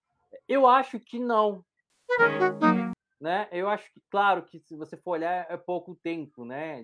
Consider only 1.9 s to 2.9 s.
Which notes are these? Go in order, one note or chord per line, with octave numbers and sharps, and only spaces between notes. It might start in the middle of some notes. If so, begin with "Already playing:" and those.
B4
D#3 G#3 C#4 A#4
F#4
F#3 A#3 D#4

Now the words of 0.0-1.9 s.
Eu acho que não,